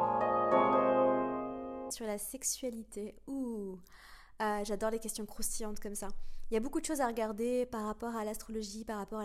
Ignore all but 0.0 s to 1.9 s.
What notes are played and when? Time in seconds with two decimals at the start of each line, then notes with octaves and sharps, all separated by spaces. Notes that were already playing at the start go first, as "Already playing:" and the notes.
Already playing: A#2 F3 G#3 C#5
0.21 D#5
0.51 C3 F3 G#3 C#5
0.73 C5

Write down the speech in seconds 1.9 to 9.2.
sur la sexualité? Ouh J'adore les questions croustillantes comme ça. Il y a beaucoup de choses à regarder par rapport à l'astrologie, par rapport à